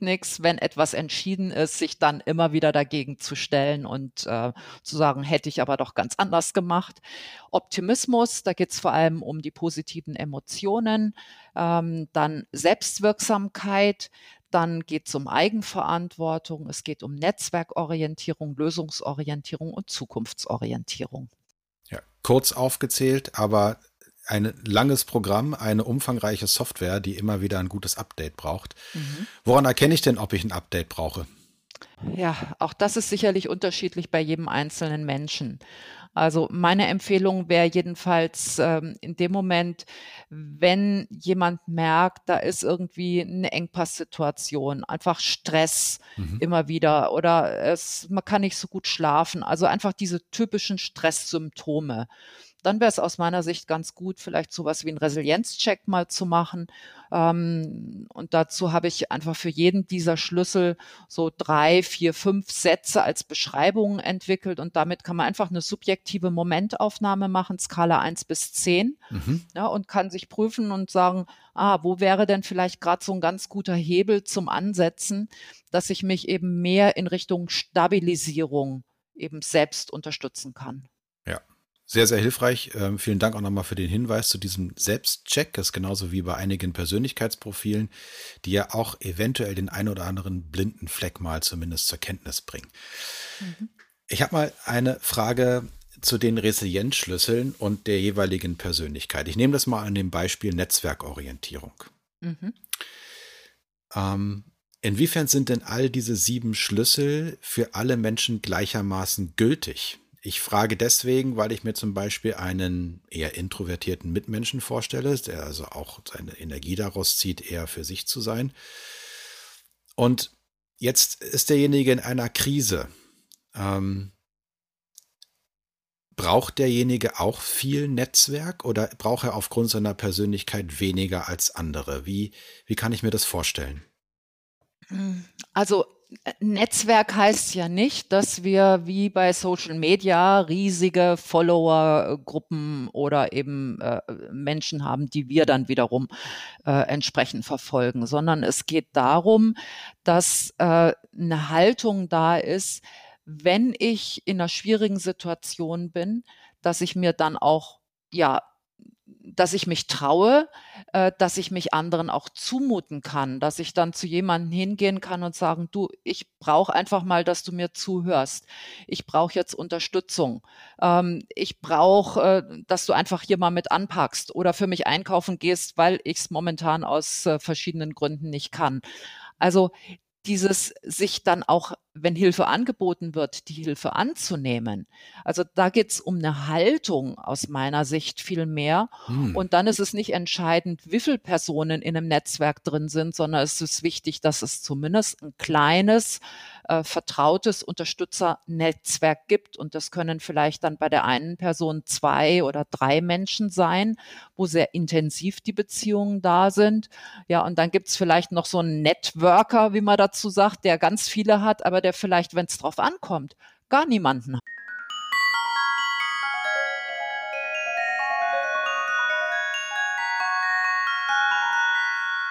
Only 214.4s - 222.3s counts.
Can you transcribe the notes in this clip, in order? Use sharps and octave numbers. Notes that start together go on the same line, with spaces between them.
A#6
G#6
F#6
F6
D#6 F#7
C#6 B6
A#5 F6
B5
C#6 G#6
C#6
C#6 F#7
D#6 C#7
C#6
G#5 F6
F#5
D#5 G#6
C#5
C#5 G#6
D#5
F5 F#7
G#5
F#5 G#6
D#5
C#5 D#7
D#5
D#5 F7
F5
F#5 A#6
F#5
G#5 C#6
F5
F5 F#6
C#5
D#5 F#6
C#6
D#6 F7
D#6
D#6 F#6
B5
D#5 C#7
F5
G#6
F7
G#5
F#5 G#6
A#5 B6
F#5 C#6
A#6
C#6
F6
G#5 F#6
B5 F7
A#5
F#6
B6
F#6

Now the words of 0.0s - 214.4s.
nichts, wenn etwas entschieden ist, sich dann immer wieder dagegen zu stellen und äh, zu sagen, hätte ich aber doch ganz anders gemacht. Optimismus, da geht es vor allem um die positiven Emotionen. Ähm, dann Selbstwirksamkeit. Dann geht es um Eigenverantwortung. Es geht um Netzwerkorientierung, Lösungsorientierung und Zukunftsorientierung. Ja, kurz aufgezählt, aber ein langes Programm, eine umfangreiche Software, die immer wieder ein gutes Update braucht. Mhm. Woran erkenne ich denn, ob ich ein Update brauche? Ja, auch das ist sicherlich unterschiedlich bei jedem einzelnen Menschen. Also meine Empfehlung wäre jedenfalls ähm, in dem Moment, wenn jemand merkt, da ist irgendwie eine Engpasssituation, einfach Stress mhm. immer wieder oder es, man kann nicht so gut schlafen, also einfach diese typischen Stresssymptome dann wäre es aus meiner Sicht ganz gut, vielleicht sowas wie einen Resilienzcheck mal zu machen. Ähm, und dazu habe ich einfach für jeden dieser Schlüssel so drei, vier, fünf Sätze als Beschreibungen entwickelt. Und damit kann man einfach eine subjektive Momentaufnahme machen, Skala eins bis zehn, mhm. ja, und kann sich prüfen und sagen, ah, wo wäre denn vielleicht gerade so ein ganz guter Hebel zum Ansetzen, dass ich mich eben mehr in Richtung Stabilisierung eben selbst unterstützen kann. Sehr, sehr hilfreich. Ähm, vielen Dank auch nochmal für den Hinweis zu diesem Selbstcheck. Das ist genauso wie bei einigen Persönlichkeitsprofilen, die ja auch eventuell den ein oder anderen blinden Fleck mal zumindest zur Kenntnis bringen. Mhm. Ich habe mal eine Frage zu den Resilienzschlüsseln und der jeweiligen Persönlichkeit. Ich nehme das mal an dem Beispiel Netzwerkorientierung. Mhm. Ähm, inwiefern sind denn all diese sieben Schlüssel für alle Menschen gleichermaßen gültig? Ich frage deswegen, weil ich mir zum Beispiel einen eher introvertierten Mitmenschen vorstelle, der also auch seine Energie daraus zieht, eher für sich zu sein. Und jetzt ist derjenige in einer Krise. Ähm, braucht derjenige auch viel Netzwerk oder braucht er aufgrund seiner Persönlichkeit weniger als andere? Wie, wie kann ich mir das vorstellen? Also Netzwerk heißt ja nicht, dass wir wie bei Social Media riesige Follower-Gruppen oder eben äh, Menschen haben, die wir dann wiederum äh, entsprechend verfolgen, sondern es geht darum, dass äh, eine Haltung da ist, wenn ich in einer schwierigen Situation bin, dass ich mir dann auch ja dass ich mich traue, äh, dass ich mich anderen auch zumuten kann, dass ich dann zu jemandem hingehen kann und sagen, du, ich brauche einfach mal, dass du mir zuhörst. Ich brauche jetzt Unterstützung. Ähm, ich brauche, äh, dass du einfach hier mal mit anpackst oder für mich einkaufen gehst, weil ich es momentan aus äh, verschiedenen Gründen nicht kann. Also dieses sich dann auch, wenn Hilfe angeboten wird, die Hilfe anzunehmen. Also da geht's um eine Haltung aus meiner Sicht viel mehr. Hm. Und dann ist es nicht entscheidend, wie viele Personen in einem Netzwerk drin sind, sondern es ist wichtig, dass es zumindest ein kleines, äh, vertrautes Unterstützernetzwerk gibt. Und das können vielleicht dann bei der einen Person zwei oder drei Menschen sein, wo sehr intensiv die Beziehungen da sind. Ja, und dann gibt's vielleicht noch so einen Networker, wie man dazu sagt, der ganz viele hat, aber der vielleicht, wenn es drauf ankommt, gar niemanden